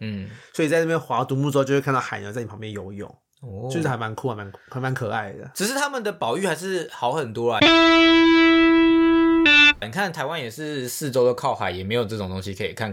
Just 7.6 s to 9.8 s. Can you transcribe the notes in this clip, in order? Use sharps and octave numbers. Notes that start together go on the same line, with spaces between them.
D4
E4
D4